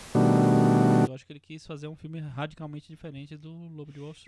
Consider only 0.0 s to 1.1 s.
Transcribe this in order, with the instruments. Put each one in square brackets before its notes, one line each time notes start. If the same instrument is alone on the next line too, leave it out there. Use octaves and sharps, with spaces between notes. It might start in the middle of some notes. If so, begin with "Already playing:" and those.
[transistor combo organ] B2 D#3 G3 A3 D4 F#4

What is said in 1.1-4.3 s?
Eu acho que ele quis fazer um filme radicalmente diferente do Lobo de Wall Street.